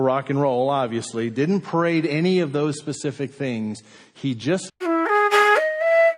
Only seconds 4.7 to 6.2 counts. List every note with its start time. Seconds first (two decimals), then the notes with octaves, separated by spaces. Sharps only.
4.81 F#4
4.86 E4
5.06 A#4
5.09 G#4
5.31 G#4
5.56 D#5
5.81 E5